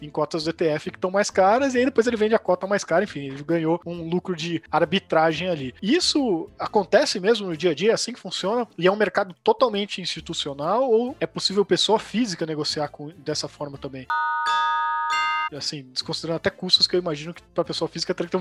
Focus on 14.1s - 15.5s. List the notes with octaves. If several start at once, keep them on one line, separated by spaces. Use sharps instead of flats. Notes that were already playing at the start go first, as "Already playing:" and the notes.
Already playing: A#5 D#6 F#6
A#5 D#6 G#6
D#6 G6 C7 F7